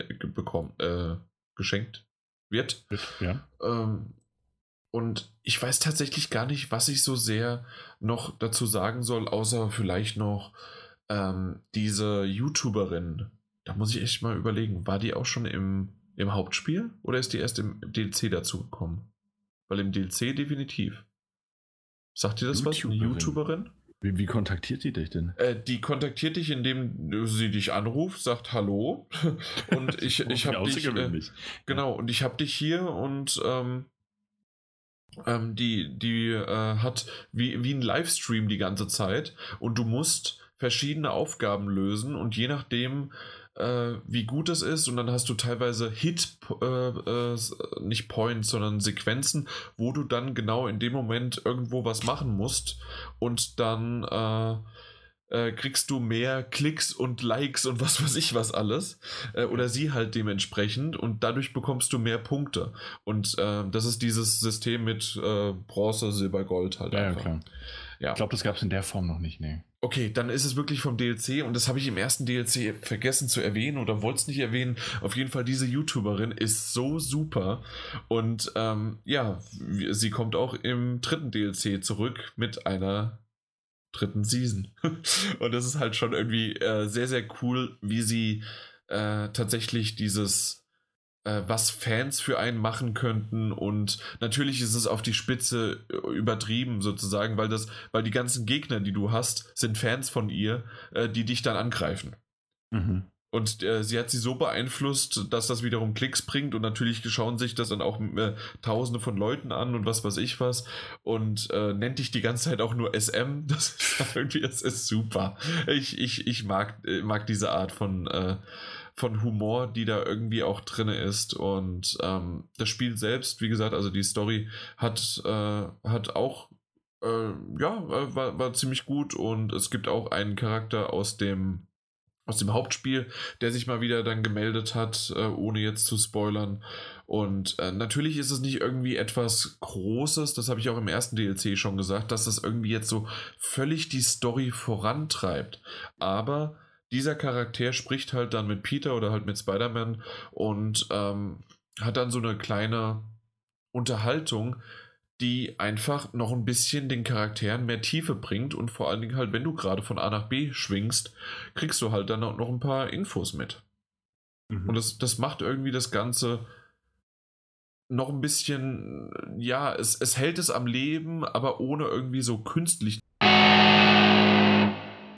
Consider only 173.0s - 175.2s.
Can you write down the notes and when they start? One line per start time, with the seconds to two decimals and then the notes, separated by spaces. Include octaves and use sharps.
173.22 G#2 F#4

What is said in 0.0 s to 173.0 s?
bekommt, äh, geschenkt wird. Ja. Ähm, und ich weiß tatsächlich gar nicht, was ich so sehr noch dazu sagen soll, außer vielleicht noch ähm, diese YouTuberin. Da muss ich echt mal überlegen, war die auch schon im, im Hauptspiel oder ist die erst im DLC dazugekommen? Weil im DLC definitiv. Sagt dir das was? Eine YouTuberin? Wie, wie, kontaktiert die dich denn? Äh, die kontaktiert dich, indem sie dich anruft, sagt Hallo und ich, ich habe dich. Äh, genau, und ich habe dich hier und ähm, ähm, die, die äh, hat wie, wie ein Livestream die ganze Zeit und du musst verschiedene Aufgaben lösen und je nachdem, äh, wie gut es ist, und dann hast du teilweise Hit, äh, äh, nicht Points, sondern Sequenzen, wo du dann genau in dem Moment irgendwo was machen musst und dann äh, kriegst du mehr Klicks und Likes und was weiß ich was alles. Äh, oder sie halt dementsprechend und dadurch bekommst du mehr Punkte. Und äh, das ist dieses System mit äh, Bronze, Silber, Gold halt ja, einfach. Ja, klar. Ja. Ich glaube, das gab es in der Form noch nicht, nee. Okay, dann ist es wirklich vom DLC und das habe ich im ersten DLC vergessen zu erwähnen oder wollte es nicht erwähnen. Auf jeden Fall, diese YouTuberin ist so super und ähm, ja, sie kommt auch im dritten DLC zurück mit einer dritten Season. und das ist halt schon irgendwie äh, sehr, sehr cool, wie sie äh, tatsächlich dieses äh, was Fans für einen machen könnten und natürlich ist es auf die Spitze äh, übertrieben sozusagen, weil das, weil die ganzen Gegner, die du hast, sind Fans von ihr, äh, die dich dann angreifen. Mhm. Und äh, sie hat sie so beeinflusst, dass das wiederum Klicks bringt und natürlich schauen sich das dann auch äh, Tausende von Leuten an und was weiß ich was und äh, nennt dich die ganze Zeit auch nur SM. Das ist irgendwie, das ist super. Ich, ich, ich mag, äh, mag diese Art von, äh, von Humor, die da irgendwie auch drin ist und ähm, das Spiel selbst, wie gesagt, also die Story hat, äh, hat auch äh, ja, war, war ziemlich gut und es gibt auch einen Charakter aus dem aus dem Hauptspiel, der sich mal wieder dann gemeldet hat, äh, ohne jetzt zu spoilern. Und äh, natürlich ist es nicht irgendwie etwas Großes, das habe ich auch im ersten DLC schon gesagt, dass das irgendwie jetzt so völlig die Story vorantreibt. Aber dieser Charakter spricht halt dann mit Peter oder halt mit Spider-Man und ähm, hat dann so eine kleine Unterhaltung, die einfach noch ein bisschen den Charakteren mehr Tiefe bringt und vor allen Dingen halt, wenn du gerade von A nach B schwingst, kriegst du halt dann auch noch ein paar Infos mit. Mhm. Und das, das macht irgendwie das Ganze noch ein bisschen, ja, es, es hält es am Leben, aber ohne irgendwie so künstlich